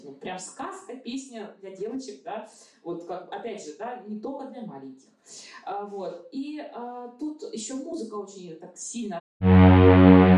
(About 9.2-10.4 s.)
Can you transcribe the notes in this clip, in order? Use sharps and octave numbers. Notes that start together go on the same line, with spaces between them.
F#2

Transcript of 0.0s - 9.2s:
ну прям сказка, песня для девочек, да. Вот как, опять же, да, не только для маленьких. А, вот. И а, тут еще музыка очень так сильно